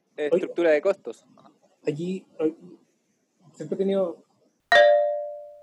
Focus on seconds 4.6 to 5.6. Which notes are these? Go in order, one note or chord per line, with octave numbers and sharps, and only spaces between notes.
D5 F5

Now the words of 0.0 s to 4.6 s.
Eh, estructura de costos. Aquí eh, siempre he tenido